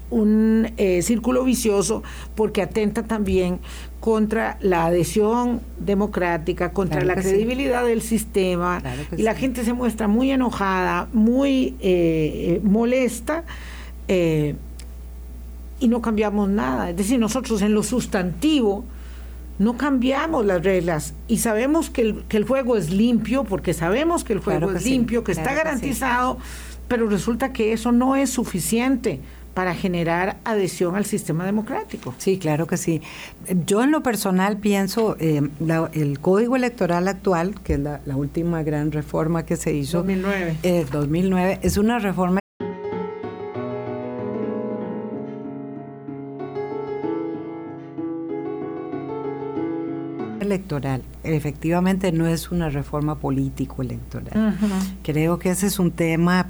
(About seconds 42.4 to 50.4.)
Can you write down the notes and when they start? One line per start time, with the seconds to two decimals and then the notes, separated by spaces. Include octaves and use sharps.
42.60 F#3 G#4
42.84 G#4
42.91 F#3 A4
43.23 F#3 F#4
43.39 G#4
43.54 B2 F#4
43.70 G#4
43.86 B2 F#4
44.02 B3
44.18 B2 G#3
44.34 A3
44.42 C#4
44.49 B2 B3
44.70 G#3
44.81 F#3
44.92 A3
45.13 C#3
45.44 C#3
45.76 C#3
46.08 C#3
46.39 C#3 F#4
46.55 G#4
46.71 C#3 A4
46.87 G#4
47.02 E3 A4
47.34 E3
47.66 C#3
47.98 E3
48.29 C#3 G#4
48.45 F#4
48.61 E3 F#4
48.76 F#4
48.92 C#3 F#4
49.09 A4
49.24 C#3 G#4
49.40 A4
49.55 E3 G#4
49.87 C#3
50.19 A2 F#4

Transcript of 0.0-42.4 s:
un eh, círculo vicioso porque atenta también contra la adhesión democrática, contra la credibilidad del sistema, y la gente se muestra muy enojada, muy eh, eh, molesta, y no cambiamos nada. Es decir, nosotros en lo sustantivo no cambiamos las reglas y sabemos que el, que el juego es limpio, porque sabemos que el juego es limpio, que está garantizado, pero resulta que eso no es suficiente para generar adhesión al sistema democrático. Sí, claro que sí. Yo en lo personal pienso, eh, el código electoral actual, que es la, última gran reforma que se hizo, 2009. 2009, eh, es una reforma